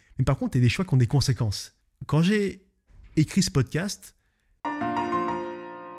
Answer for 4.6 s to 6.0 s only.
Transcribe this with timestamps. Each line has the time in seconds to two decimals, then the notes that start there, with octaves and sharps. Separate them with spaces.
4.65 D4 A#5
4.81 A#2 F5
4.97 F4 A#5
5.12 F3 C6
5.28 F3 A#5